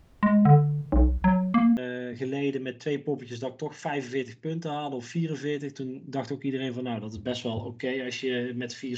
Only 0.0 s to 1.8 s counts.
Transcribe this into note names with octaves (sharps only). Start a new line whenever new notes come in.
G#3
D3
B1
F#3
A#3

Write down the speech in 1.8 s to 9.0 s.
geleden met twee poppetjes dat ik toch 45 punten haalde of 44. Toen dacht ook iedereen van nou dat is best wel oké als je met vier